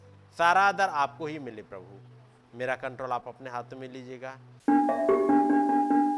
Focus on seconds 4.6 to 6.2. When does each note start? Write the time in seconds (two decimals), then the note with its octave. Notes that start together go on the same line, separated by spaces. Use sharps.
4.68 D4
4.89 E5
5.09 G4
5.29 D4
5.49 D4
5.69 D4
5.90 D4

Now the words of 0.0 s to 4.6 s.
सारा आदर आपको ही मिले प्रभु। मेरा कंट्रोल आप अपने हाथों में लीजिएगा,